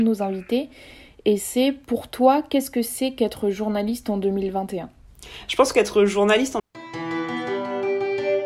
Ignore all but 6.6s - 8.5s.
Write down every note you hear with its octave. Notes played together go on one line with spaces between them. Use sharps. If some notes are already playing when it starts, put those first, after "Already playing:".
E4
E3
B3
B3
G3
D4
G4
G4
D4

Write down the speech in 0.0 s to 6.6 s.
nos invités. Et c'est pour toi, qu'est-ce que c'est qu'être journaliste en 2021 je pense qu'être journaliste en